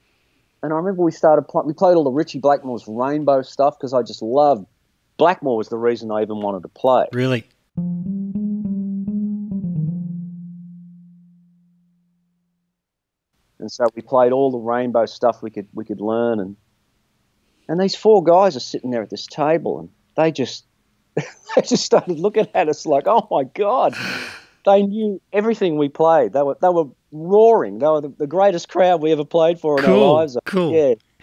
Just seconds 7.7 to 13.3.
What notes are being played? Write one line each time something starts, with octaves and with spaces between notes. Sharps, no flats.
F3
G3
G#3
G3
G#3
G3
F3
D#3
F3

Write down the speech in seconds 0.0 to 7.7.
and I remember we started pl- we played all the Ritchie Blackmore's Rainbow stuff because I just loved Blackmore was the reason I even wanted to play Really?